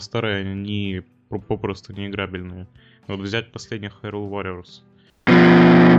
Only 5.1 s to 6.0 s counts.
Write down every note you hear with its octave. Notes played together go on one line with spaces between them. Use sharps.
B2 F3